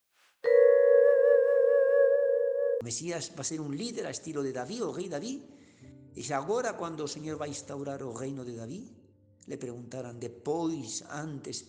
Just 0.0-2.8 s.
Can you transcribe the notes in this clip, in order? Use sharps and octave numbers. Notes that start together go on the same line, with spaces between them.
A#4 B4 C#5